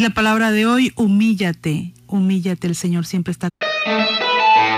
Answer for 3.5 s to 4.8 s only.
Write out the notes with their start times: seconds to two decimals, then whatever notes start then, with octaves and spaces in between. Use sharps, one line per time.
3.63 D#5
3.87 A3
3.99 E5
4.22 B4
4.40 A5
4.57 A2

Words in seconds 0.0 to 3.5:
la palabra de hoy, humíllate, humíllate, el Señor siempre está